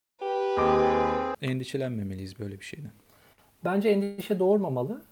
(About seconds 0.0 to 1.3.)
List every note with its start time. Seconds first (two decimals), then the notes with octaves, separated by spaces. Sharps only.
0.22 G4 B4
0.57 D#2 C4 G#4 D#5 D6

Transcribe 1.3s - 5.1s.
Endişelenmemeliyiz böyle bir şeyden. Bence endişe doğurmamalı.